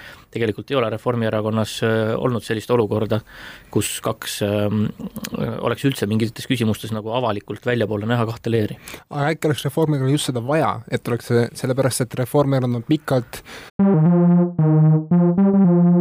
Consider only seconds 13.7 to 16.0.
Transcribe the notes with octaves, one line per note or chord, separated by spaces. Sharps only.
G3
D#3
F3
D#3
F3
G3
G3
F3